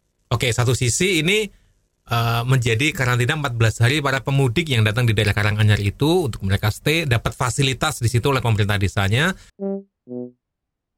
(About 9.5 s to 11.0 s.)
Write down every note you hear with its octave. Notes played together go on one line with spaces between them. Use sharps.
G3
B2